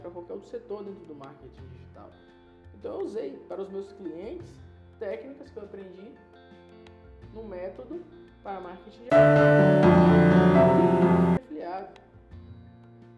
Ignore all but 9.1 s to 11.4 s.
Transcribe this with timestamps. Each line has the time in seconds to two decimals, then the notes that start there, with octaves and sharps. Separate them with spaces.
9.11 D3 E5
9.36 D3
9.59 F#3
9.83 F2
10.06 D3
10.31 F#3
10.54 C3 E5
10.78 F3
11.02 F2